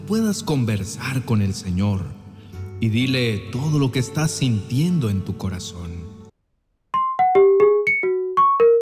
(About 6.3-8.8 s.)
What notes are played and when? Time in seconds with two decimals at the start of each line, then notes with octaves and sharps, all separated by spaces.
6.94 C6
7.19 F#5
7.35 G4
7.60 G#4
7.87 C#7
8.03 F#4
8.37 C#6
8.60 A#4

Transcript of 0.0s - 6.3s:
puedas conversar con el Señor y dile todo lo que estás sintiendo en tu corazón.